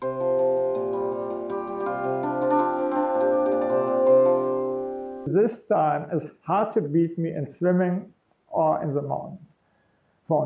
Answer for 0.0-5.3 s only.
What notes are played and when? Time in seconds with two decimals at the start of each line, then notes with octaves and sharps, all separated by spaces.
0.02 C3 C5
0.20 F3
0.39 F3
0.57 C3
0.75 A#2
0.93 G3
1.12 G3
1.30 A#2
1.50 G3 G4
1.67 G3
1.80 G4
1.86 C3 F4
2.04 C3
2.23 F3 D4
2.42 F3 F4
2.50 D4
2.59 F3 C4
2.78 F3
2.91 F3 C4 D4
3.14 A#2
3.21 G4
3.33 F3
3.46 G4
3.52 A#2
3.61 D5
3.70 C3 C5
3.87 C3
4.06 C3 C5
4.25 F3